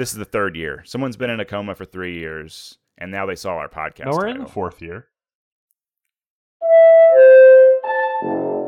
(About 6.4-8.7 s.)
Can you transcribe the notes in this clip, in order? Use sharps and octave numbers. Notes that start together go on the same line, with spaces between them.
E5
C5
A5
F#1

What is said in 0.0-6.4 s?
This is the third year. Someone's been in a coma for three years, and now they saw our podcast. no, we're in the fourth year.